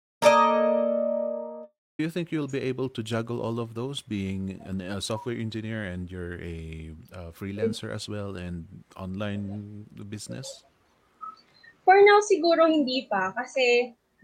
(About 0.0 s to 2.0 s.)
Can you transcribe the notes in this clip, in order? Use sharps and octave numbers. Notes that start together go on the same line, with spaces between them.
A#3 A4 D5 D#5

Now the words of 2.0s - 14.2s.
you think you'll be able to juggle all of those being an, a software engineer and you're a, uh freelancer as well and online business? For now, siguro hindi pa kasi